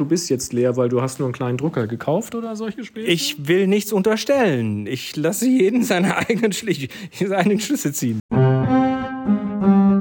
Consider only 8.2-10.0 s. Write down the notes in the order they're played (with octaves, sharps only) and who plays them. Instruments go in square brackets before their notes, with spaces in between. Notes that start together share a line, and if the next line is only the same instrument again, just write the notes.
[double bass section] C3
C4
G#3
G3